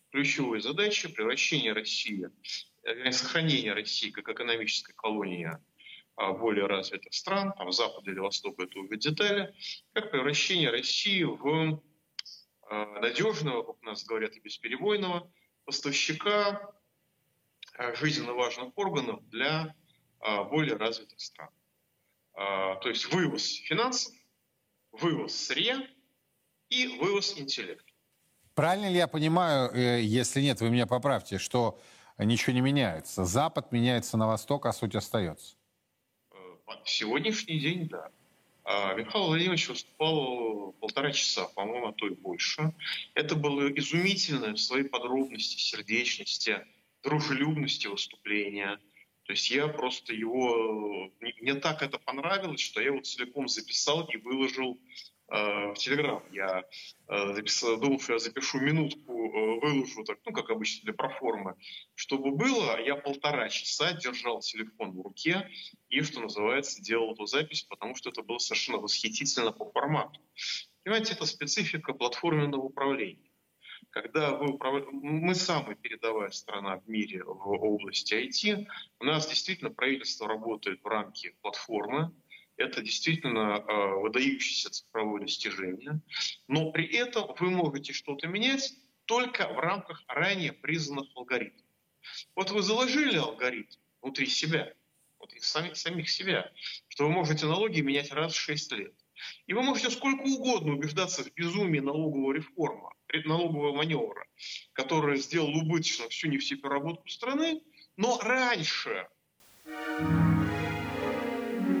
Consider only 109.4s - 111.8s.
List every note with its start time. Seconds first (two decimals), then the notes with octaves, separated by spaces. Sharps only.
109.64 D#4 A#4 D5 F#5
109.97 E2 G#2 D#3 E3 C#4 D#4
110.32 G#4 A#4 B4 F5 G#5
110.77 A#3 C4 D4 G#4 B4
111.08 A#3
111.49 F#3 G3 C#4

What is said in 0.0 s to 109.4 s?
ключевой задачи превращения России, э, сохранения России как экономической колонии а, более развитых стран, там Запада или Востока, это уже детали, как превращение России в а, надежного, как у нас говорят, и бесперебойного поставщика а, жизненно важных органов для а, более развитых стран. А, то есть вывоз финансов, вывоз сырья и вывоз интеллекта. Правильно ли я понимаю, э, если нет, вы меня поправьте, что ничего не меняется? Запад меняется на восток, а суть остается? Э, сегодняшний день, да. А, Михаил Владимирович выступал полтора часа, по-моему, а то и больше. Это было изумительное в своей подробности, сердечности, дружелюбности выступления– то есть я просто его... Мне так это понравилось, что я его целиком записал и выложил в Телеграм. Я записал, думал, что я запишу минутку, выложу, так, ну, как обычно, для проформы. Чтобы было, я полтора часа держал телефон в руке и, что называется, делал эту запись, потому что это было совершенно восхитительно по формату. Понимаете, это специфика платформенного управления когда вы управляете, мы самая передовая страна в мире в области IT, у нас действительно правительство работает в рамке платформы, это действительно э, выдающееся цифровое достижение, но при этом вы можете что-то менять только в рамках ранее признанных алгоритмов. Вот вы заложили алгоритм внутри себя, вот из самих, самих себя, что вы можете налоги менять раз в 6 лет. И вы можете сколько угодно убеждаться в безумии налогового реформа, налогового маневра, который сделал убыточно всю нефтепереработку страны, но раньше